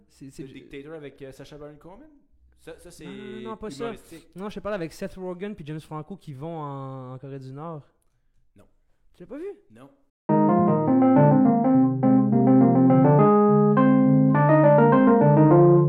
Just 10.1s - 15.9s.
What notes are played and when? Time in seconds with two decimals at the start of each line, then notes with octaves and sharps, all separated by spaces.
10.29 D#3 G#3 D#4
10.48 F3 F4
10.58 A#2
10.68 D#3 D#4
10.88 A#2 C4
11.02 C4
11.16 D3 G#3 D4
11.31 C4
11.45 D#3 A#3
11.64 C4
11.74 C3
12.03 G#3 C4
12.32 C3 A#3
12.47 C4
12.61 F3 A#3
12.75 C4
12.89 D3 C4
13.04 D3 D4
13.18 G#3 G#4
13.48 D3
13.77 G#3 C4 C5
14.05 D3
14.34 D3 D4 D5
14.49 D#4 D#5
14.63 G#3 D4 D5
14.78 A#3 A#4
14.92 G#3 C4 C5
15.07 A#3 A#4
15.21 D3 D4
15.36 D#3 D#4
15.50 D3 F3 F4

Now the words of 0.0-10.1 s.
C'est- le Dictator avec euh, Sacha Baron Cohen. Ça, ça c'est Non, non, pas ça. Non, je parle avec Seth Rogen puis James Franco qui vont en, en Corée du Nord. Non. Tu l'as pas vu? Non.